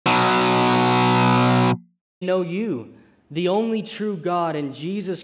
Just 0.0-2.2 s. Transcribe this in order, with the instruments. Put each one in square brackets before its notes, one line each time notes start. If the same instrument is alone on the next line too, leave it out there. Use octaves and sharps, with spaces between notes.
[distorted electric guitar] B2 F#3